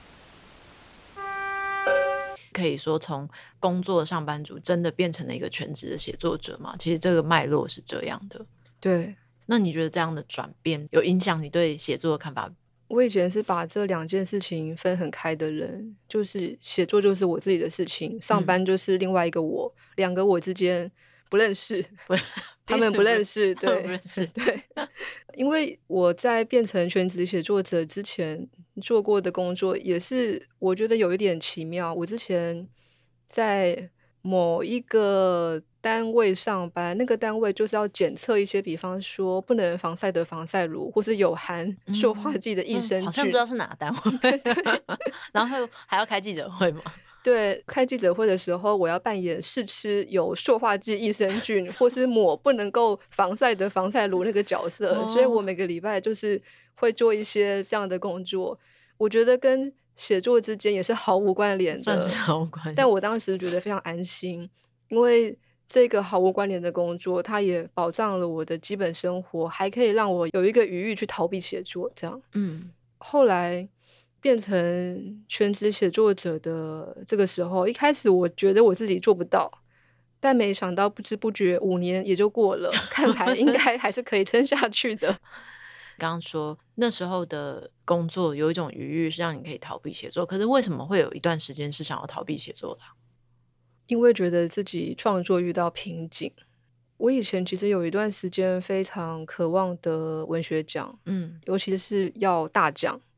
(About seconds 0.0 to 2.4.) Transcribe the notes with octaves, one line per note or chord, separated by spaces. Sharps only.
G4
C#5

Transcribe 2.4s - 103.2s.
可以说从工作上班族真的变成了一个全职的写作者嘛？其实这个脉络是这样的。对，那你觉得这样的转变有影响你对写作的看法？我以前是把这两件事情分很开的人，就是写作就是我自己的事情，上班就是另外一个我，嗯、两个我之间不认识，不他们不认识，对，不认识， 对，因为我在变成全职写作者之前做过的工作，也是我觉得有一点奇妙。我之前在某一个单位上班，那个单位就是要检测一些，比方说不能防晒的防晒乳，或是有含塑化剂的益生菌。嗯嗯，好像知道是哪个单位。然后还要开记者会吗？对，开记者会的时候，我要扮演试吃有塑化剂益生菌，或是抹不能够防晒的防晒乳那个角色。哦、所以我每个礼拜就是会做一些这样的工作。我觉得跟写作之间也是毫无关联的，算是毫无关联。但我当时觉得非常安心，因为这个毫无关联的工作，它也保障了我的基本生活，还可以让我有一个余裕去逃避写作。这样，嗯，后来变成全职写作者的这个时候，一开始我觉得我自己做不到，但没想到不知不觉五年也就过了， 看来应该还是可以撑下去的。刚刚说那时候的工作有一种余裕，是让你可以逃避写作。可是为什么会有一段时间是想要逃避写作的？因为觉得自己创作遇到瓶颈。我以前其实有一段时间非常渴望得文学奖，嗯，尤其是要大奖，